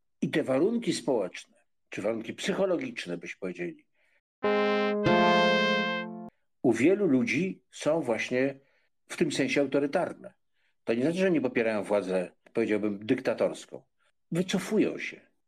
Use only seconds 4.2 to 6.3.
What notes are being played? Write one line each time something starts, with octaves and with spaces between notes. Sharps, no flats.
G#3 C4
F3 A3 F4 C5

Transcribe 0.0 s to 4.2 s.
i te warunki społeczne, czy warunki psychologiczne, byśmy powiedzieli,